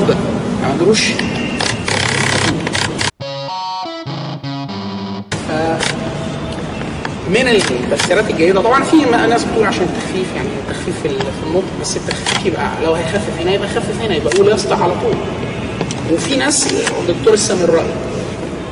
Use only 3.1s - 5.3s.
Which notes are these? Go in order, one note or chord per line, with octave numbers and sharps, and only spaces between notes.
C#3 C#5
F#5 A#5
E4
C#3 E3
C#3
G#2 G3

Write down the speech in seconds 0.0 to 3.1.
يعني ما قدروش